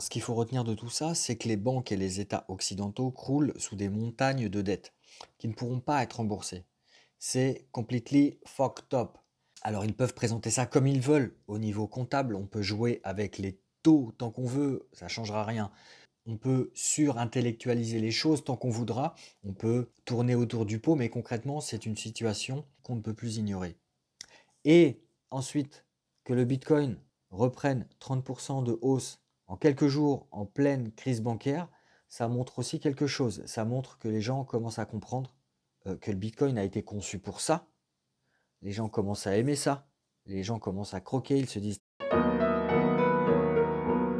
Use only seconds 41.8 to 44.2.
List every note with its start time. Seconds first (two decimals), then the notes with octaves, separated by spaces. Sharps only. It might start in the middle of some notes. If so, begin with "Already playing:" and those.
42.00 C#5
42.11 D#2 D#3 F#3 B3 D#5
42.40 E5
42.69 D#2 D#3 F#3 B3 F#5
42.98 B4
43.26 D#2 D#3 F#3 B3 C#5
43.56 A#4
43.85 D#2 D#3 F#3 B3